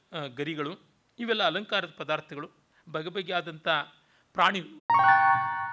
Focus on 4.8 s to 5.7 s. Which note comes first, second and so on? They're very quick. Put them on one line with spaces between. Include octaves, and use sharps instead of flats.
A#5 C#6 G5 F#6 A6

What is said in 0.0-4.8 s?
ಗರಿಗಳು, ಇವೆಲ್ಲ ಅಲಂಕಾರದ ಪದಾರ್ಥಗಳು ಬಗೆ ಬಗೆಯಾದಂಥ ಪ್ರಾಣಿ